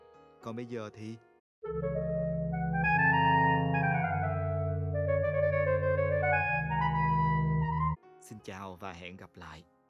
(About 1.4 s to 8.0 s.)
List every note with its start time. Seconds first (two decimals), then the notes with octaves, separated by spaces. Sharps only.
1.62 C#2 C#3 E3 A4
1.73 A4
1.82 C#5
1.92 D#5
2.52 F#5
2.72 G5
2.82 F2 C#3 E3 G#5
2.97 A5
3.12 A#5
3.72 G#5
3.81 G5
3.91 F#5
4.01 F#2 D3 F5
4.12 F#5
4.21 E5
4.92 D5
5.06 C#5
5.21 F#2 D3 D5
5.33 C#5
5.41 D5
5.51 C#5
5.66 C5
5.81 C5
5.96 C#5
6.11 D5
6.21 F#5
6.31 G#5
6.40 C#2 C3 D#3
6.70 A#5
6.80 B5
6.91 B5
7.60 D#2 D#3 A#5
7.70 B5
7.79 C6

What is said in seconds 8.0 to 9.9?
xin chào và hẹn gặp lại.